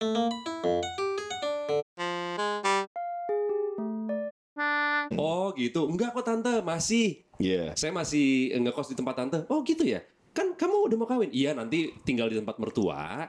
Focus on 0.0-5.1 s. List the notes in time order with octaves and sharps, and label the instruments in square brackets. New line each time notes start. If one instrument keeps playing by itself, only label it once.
[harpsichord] A3
A#3
B5
E4
F2
F#5
G4
G#4
F#5
D4
D3
[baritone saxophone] F3
G#3
G3
[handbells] F5
G#4
G4
A3
D5
[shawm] D4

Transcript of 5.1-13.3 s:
Oh gitu, enggak kok tante masih. Iya. Saya masih ngekos di tempat tante. Oh gitu ya? Kan kamu udah mau kawin? Iya nanti tinggal di tempat mertua.